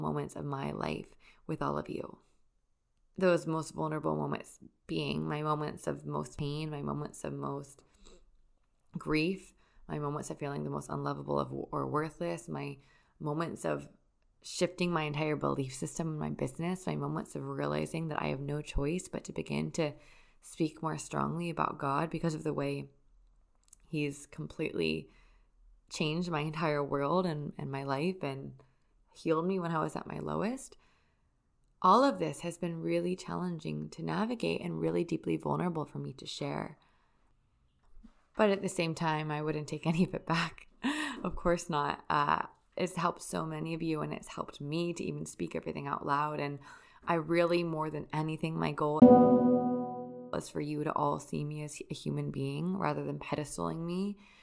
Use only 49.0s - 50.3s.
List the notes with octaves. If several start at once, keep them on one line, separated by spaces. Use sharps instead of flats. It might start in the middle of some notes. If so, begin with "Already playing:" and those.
B3